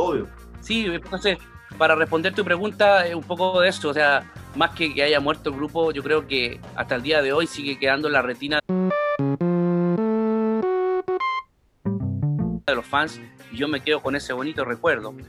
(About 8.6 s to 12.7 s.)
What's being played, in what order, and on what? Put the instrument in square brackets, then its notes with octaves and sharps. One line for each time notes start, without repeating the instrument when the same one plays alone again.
[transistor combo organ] F#3
D5
C#3
F3
A3
F#4
F#4
C6
[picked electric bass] A2 G3
G2 C3
D3
A#1 A#2 F3 A3